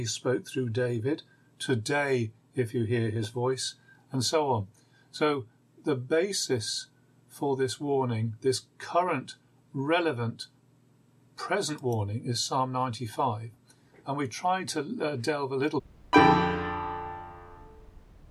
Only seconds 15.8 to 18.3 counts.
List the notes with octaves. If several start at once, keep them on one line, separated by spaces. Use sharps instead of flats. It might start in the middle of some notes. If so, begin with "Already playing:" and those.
F2 D3 G5 B5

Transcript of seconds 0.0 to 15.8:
spoke through David. Today, if you hear his voice, and so on. So, the basis for this warning, this current, relevant, present warning, is Psalm 95. And we tried to uh, delve a little